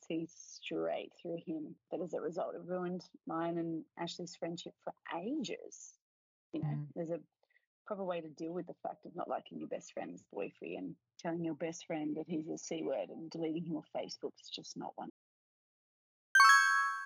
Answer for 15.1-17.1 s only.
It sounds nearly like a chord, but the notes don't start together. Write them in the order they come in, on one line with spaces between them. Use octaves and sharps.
G6 C#6 E6 G#6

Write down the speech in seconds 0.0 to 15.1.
see straight through him, but as a result, it ruined mine and Ashley's friendship for ages. You know, Mm. there's a proper way to deal with the fact of not liking your best friend's boyfriend and telling your best friend that he's a C word and deleting him off Facebook is just not one